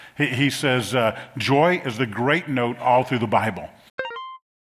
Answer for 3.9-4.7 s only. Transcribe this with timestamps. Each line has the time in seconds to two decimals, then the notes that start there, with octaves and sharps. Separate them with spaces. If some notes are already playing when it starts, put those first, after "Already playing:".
3.99 C5
4.05 A#5
4.10 A#4
4.16 C6